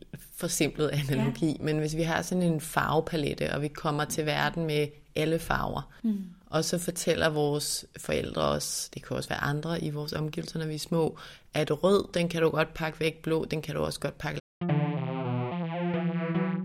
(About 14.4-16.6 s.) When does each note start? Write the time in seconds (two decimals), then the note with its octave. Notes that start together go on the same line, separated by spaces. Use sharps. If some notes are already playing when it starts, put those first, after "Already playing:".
14.61 F3
14.69 D3 E3
14.97 C3
15.24 B2
15.51 F3
15.63 E3
15.74 F3
15.93 E3 F3
16.34 E3 F#3